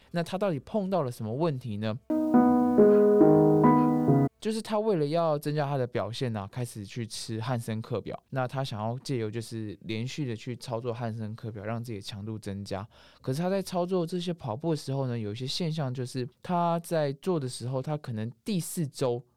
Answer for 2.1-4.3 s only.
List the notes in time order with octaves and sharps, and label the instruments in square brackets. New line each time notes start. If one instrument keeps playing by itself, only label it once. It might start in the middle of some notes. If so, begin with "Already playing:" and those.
Already playing: [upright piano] B3 D#4
B3
G#3
D#3
B3 B5
C#3